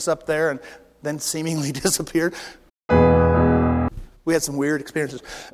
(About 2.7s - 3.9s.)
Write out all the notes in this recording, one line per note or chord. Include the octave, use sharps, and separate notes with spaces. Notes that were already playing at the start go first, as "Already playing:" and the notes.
E1 E2 B2 G#4 B4
E1 E2 B2